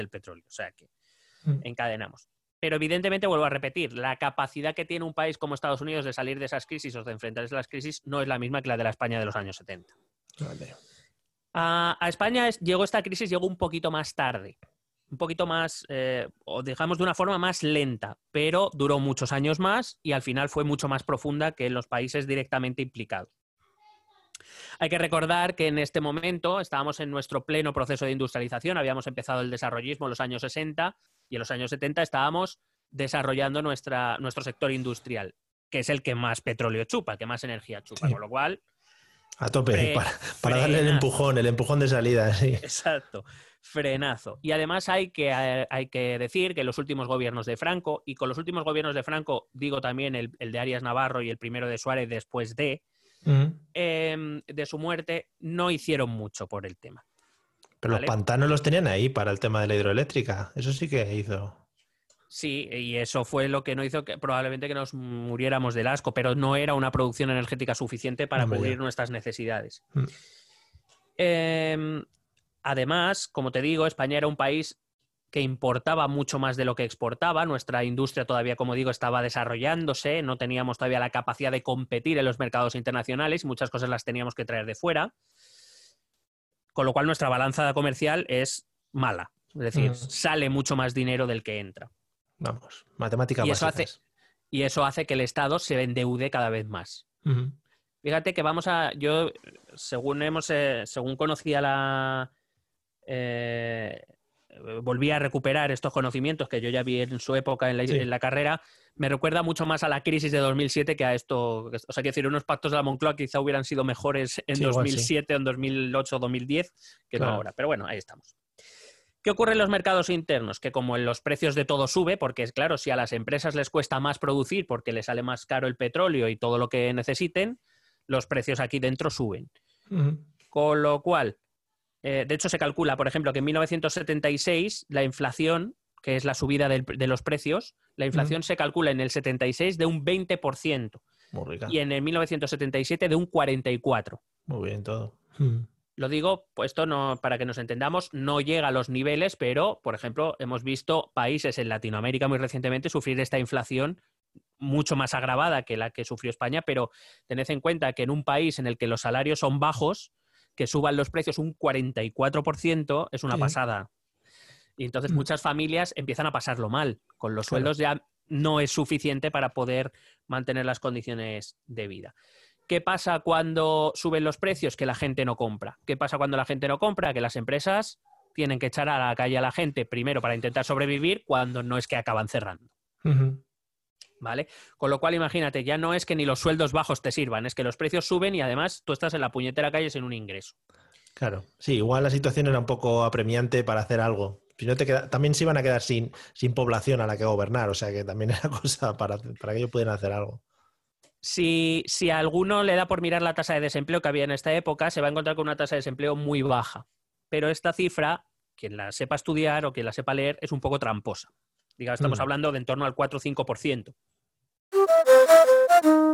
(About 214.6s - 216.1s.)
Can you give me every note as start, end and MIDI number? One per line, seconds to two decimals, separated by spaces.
214.73 214.84 67
214.88 215.01 76
215.06 215.26 72
215.28 215.46 76
215.46 215.65 72
215.69 215.78 77
215.84 216.12 63